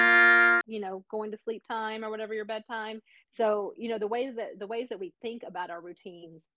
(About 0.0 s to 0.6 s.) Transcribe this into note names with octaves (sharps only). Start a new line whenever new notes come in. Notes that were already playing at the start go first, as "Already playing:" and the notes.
Already playing: A#3 F4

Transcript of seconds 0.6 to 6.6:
you know going to sleep time or whatever your bedtime so you know the ways that the ways that we think about our routines